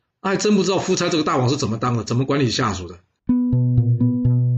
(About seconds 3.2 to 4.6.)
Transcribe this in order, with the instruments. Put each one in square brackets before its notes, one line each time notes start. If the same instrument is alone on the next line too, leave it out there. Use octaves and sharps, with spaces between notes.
[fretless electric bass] B3
B2
A#2
B3
B2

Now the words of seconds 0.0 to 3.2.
还真不知道夫差这个大王是怎么当的，怎么管理下属的。